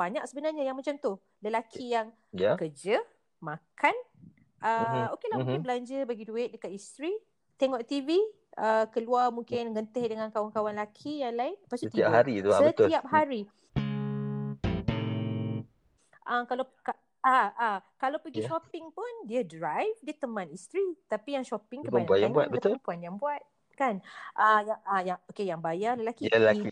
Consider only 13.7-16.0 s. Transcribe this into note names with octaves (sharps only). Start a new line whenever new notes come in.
C#3 G#3
A1 F2 A2 G3
A2 C3 D#3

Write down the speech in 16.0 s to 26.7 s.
Uh, kalau ah uh, kalau pergi yeah. shopping pun dia drive dia teman isteri. Tapi yang shopping kebanyakan yang buat betul? perempuan yang buat kan? Ah uh, yang uh, yang okey yang bayar lelaki, ya, lelaki.